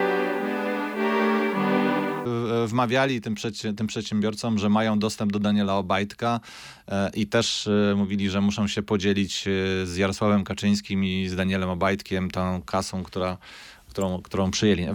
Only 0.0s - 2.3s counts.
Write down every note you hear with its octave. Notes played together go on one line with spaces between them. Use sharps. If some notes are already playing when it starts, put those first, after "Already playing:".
Already playing: F#3 B3 D4 G4
G#3 B3 D4
A3 D4 G4 A#4 C#5
D#3 G3 B3 D4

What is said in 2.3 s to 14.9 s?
wmawiali tym, tym przedsiębiorcom, że mają dostęp do Daniela Obajtka e, i też e, mówili, że muszą się podzielić e, z Jarosławem Kaczyńskim i z Danielem Obajtkiem tą kasą, która, którą, którą przyjęli.